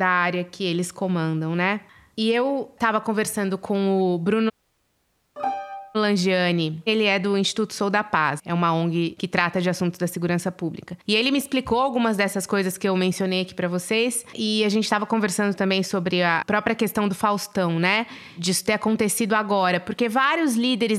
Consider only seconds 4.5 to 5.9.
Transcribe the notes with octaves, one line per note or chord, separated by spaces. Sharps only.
D5 G5 D#6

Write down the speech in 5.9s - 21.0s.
Langiani. Ele é do Instituto Sou da Paz. É uma ONG que trata de assuntos da segurança pública. E ele me explicou algumas dessas coisas que eu mencionei aqui para vocês. E a gente estava conversando também sobre a própria questão do Faustão, né? Disso ter acontecido agora. Porque vários líderes